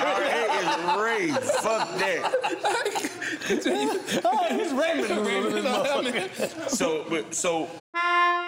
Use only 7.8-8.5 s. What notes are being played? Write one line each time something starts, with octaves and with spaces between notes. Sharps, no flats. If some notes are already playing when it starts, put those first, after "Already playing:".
F4